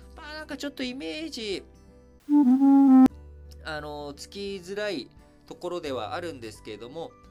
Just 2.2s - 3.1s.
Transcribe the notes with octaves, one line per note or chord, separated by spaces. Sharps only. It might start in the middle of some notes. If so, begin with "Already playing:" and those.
D4
B3
C4
C#4
C4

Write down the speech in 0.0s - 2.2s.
まあなんかちょっとイメージ、